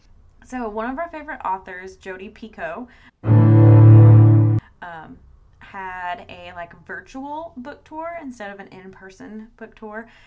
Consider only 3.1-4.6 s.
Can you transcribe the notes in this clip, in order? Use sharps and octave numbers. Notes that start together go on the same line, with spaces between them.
A2 D3 E3